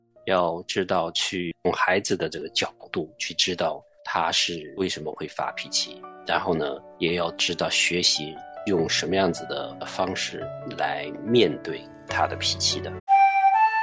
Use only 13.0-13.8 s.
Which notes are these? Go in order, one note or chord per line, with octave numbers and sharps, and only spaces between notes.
G5
A5